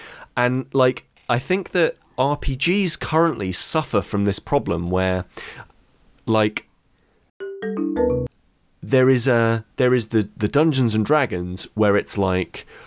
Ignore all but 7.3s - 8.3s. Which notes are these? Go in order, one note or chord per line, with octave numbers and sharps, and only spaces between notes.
G4
G3 A4 A#6
D4 E4
D2 B3 A#4 B4 A5
C3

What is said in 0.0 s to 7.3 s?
And like I think that RPGs currently suffer from this problem where like